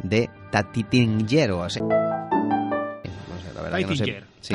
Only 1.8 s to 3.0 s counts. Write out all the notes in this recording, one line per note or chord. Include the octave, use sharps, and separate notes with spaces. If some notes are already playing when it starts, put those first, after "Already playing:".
Already playing: A2 E3 A3 E4
E5
G5
A2 G3 D4 A5
G5
D5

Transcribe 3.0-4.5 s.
No sé, la verdad que no sé. Taittinger, Sí.